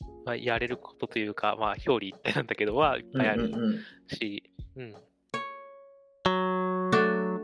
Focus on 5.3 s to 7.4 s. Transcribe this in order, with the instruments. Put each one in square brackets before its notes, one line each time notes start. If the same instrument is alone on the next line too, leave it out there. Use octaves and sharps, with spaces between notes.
[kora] C#5
[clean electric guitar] F#3
[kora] A3 D4 F#4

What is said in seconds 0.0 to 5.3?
まあ、やれることというか、まあ、表裏一体なんだけどは、いっぱいあるし、うん、うんうん